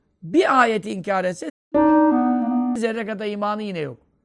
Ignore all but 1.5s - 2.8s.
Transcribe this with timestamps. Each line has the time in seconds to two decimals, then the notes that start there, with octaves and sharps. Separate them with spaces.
1.74 D4 D#4
2.11 B3
2.41 A#3
2.49 B3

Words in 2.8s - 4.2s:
zerre kadar imanı yine yok.